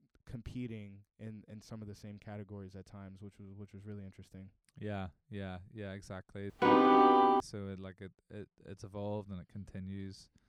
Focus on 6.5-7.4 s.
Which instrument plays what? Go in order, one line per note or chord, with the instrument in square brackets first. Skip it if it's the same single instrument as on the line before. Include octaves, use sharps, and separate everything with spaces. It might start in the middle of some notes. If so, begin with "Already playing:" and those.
[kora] B3 D#4 [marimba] C4 D4 F#4 [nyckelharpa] G4 B5